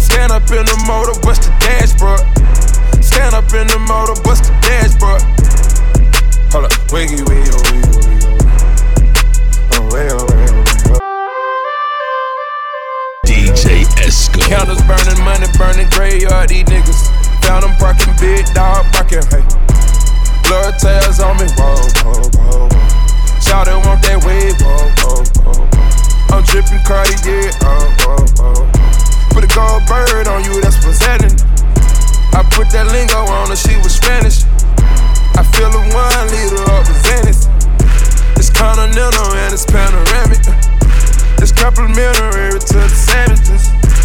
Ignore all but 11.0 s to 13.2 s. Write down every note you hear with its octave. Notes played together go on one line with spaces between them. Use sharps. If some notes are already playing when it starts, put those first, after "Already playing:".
Already playing: G4
C5
D5
C5
D5
C5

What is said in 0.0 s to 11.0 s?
Stand up in the motor, bust the dashboard. Stand up in the motor, bust the dashboard. Hold up, wiggy, wiggy, oh, wiggy, oh, wiggy, oh. Oh, way, oh, way, oh, way, oh.